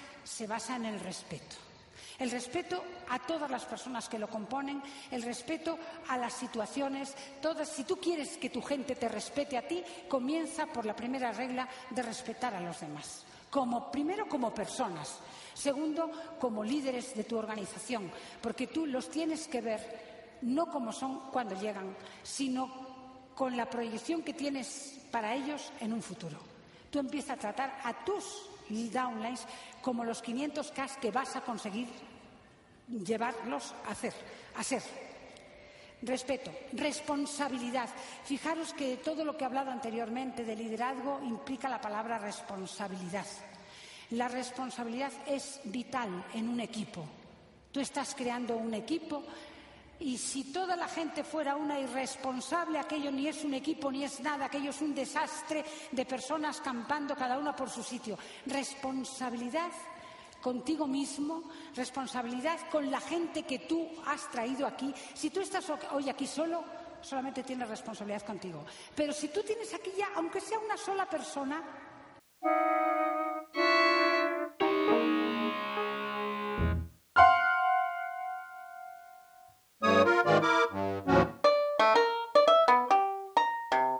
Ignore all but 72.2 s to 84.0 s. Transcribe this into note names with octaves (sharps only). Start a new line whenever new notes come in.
D#4 E4 F#5
D4 E4 F4 E5 C#6
G#3 D#4 E4 G4 C#5
A#3 D#4 G#4
G#4
A#1 E2
F5 F#5 C6 F6
G2 A3 C#5 D#6
F4 A#4
G#2 D#3 E3 G#3 F4 D5
E4 A#4 D6
G2
D#2 A2 F3 C#4 F#4
D5
A3
A#4
D5
E5
B3
G4
A#5
C3